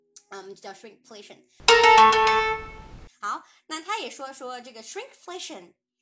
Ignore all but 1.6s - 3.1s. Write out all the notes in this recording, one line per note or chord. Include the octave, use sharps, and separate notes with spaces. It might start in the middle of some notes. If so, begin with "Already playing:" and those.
A4 A#4
A4
A3
A3
A4